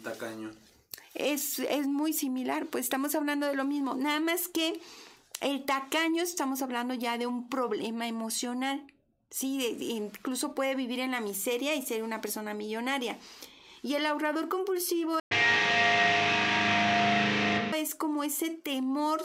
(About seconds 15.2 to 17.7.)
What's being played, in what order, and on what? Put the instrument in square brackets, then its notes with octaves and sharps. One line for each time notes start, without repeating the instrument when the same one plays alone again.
[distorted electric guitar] G#2 A#3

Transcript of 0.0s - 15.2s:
tacaño? Es, es muy similar, pues estamos hablando de lo mismo, nada más que el tacaño estamos hablando ya de un problema emocional. Sí, incluso puede vivir en la miseria y ser una persona millonaria. Y el ahorrador compulsivo